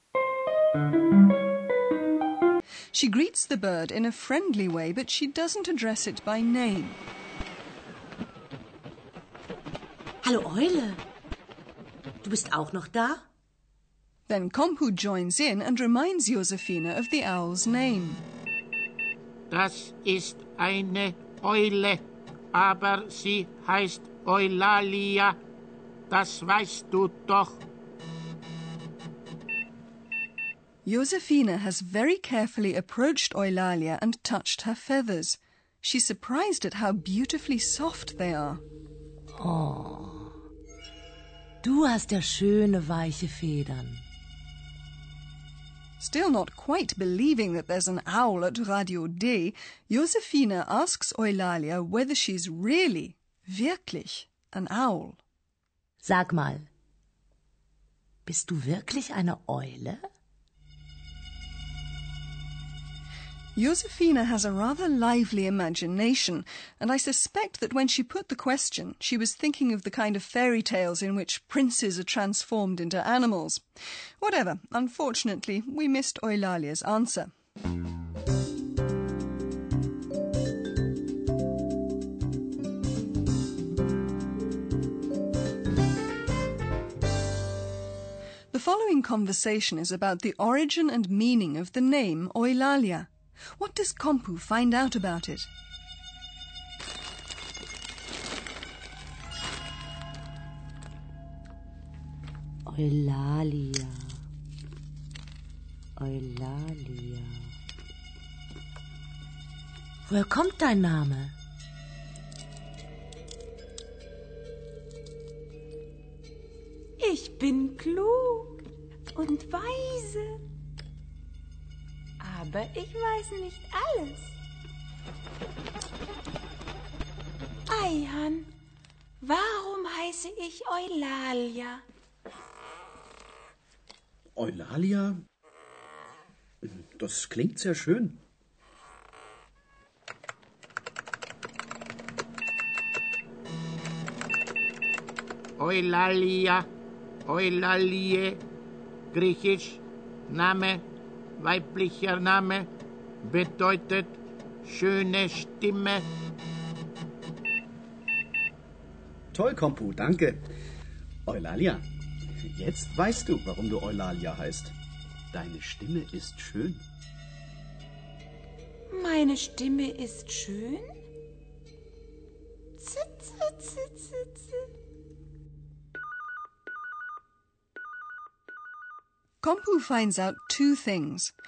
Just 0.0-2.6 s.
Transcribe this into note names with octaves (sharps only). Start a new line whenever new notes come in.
C5
D#5
D3
E4
G3
C#5
B4
D#4
G5
F4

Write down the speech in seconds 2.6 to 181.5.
She greets the bird in a friendly way, but she doesn't address it by name. Hallo Eule. Du bist auch noch da? Then Kompu joins in and reminds Josefina of the owl's name. Das ist eine Eule, aber sie heißt Eulalia. Das weißt du doch. Josefina has very carefully approached Eulalia and touched her feathers. She's surprised at how beautifully soft they are. Oh. Du hast ja schöne weiche Federn. Still not quite believing that there's an owl at Radio D, Josefina asks Eulalia whether she's really, wirklich, an owl. Sag mal, bist du wirklich eine Eule? Josefina has a rather lively imagination, and I suspect that when she put the question, she was thinking of the kind of fairy tales in which princes are transformed into animals. Whatever, unfortunately, we missed Eulalia's answer. The following conversation is about the origin and meaning of the name Eulalia. What does Kompu find out about it? Eulalia. Eulalia. Woher kommt dein Name? Ich bin klug und weise. Aber ich weiß nicht alles. Eihan, warum heiße ich Eulalia? Eulalia? Das klingt sehr schön. Eulalia, Eulalie, griechisch, Name, weiblicher Name, bedeutet schöne Stimme. Toll, Kompu, danke. Eulalia, jetzt weißt du, warum du Eulalia heißt. Deine Stimme ist schön. Meine Stimme ist schön? Zitze, zitze, zitze. Kompu finds out two things.